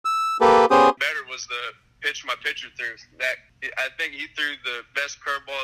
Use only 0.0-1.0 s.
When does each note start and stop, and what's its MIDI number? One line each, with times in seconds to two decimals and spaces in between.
0.05 0.37 88
0.41 0.66 58
0.41 0.66 67
0.41 0.66 69
0.41 0.66 71
0.71 0.90 59
0.71 0.90 61
0.71 0.90 67
0.71 0.90 68
0.71 0.90 72
0.71 0.90 87